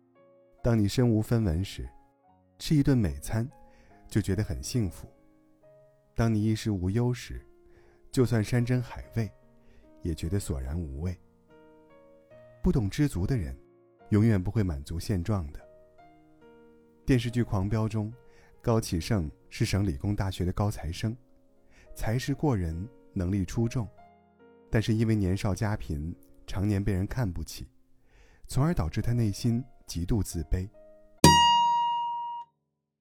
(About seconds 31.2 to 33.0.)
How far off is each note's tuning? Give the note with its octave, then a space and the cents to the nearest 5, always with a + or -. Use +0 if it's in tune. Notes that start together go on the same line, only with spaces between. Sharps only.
A#5 +30